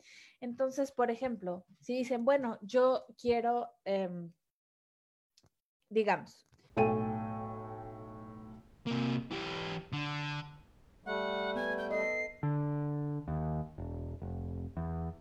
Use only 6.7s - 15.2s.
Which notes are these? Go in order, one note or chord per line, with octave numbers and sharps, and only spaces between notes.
B1 A2 A4 G5 G#5 D#7
C3 A#3
E3 G4
D3
G3 A3 F#5
B3 G#5
G6
A4 D#5 C7
D3
D#2
E1
F1
E2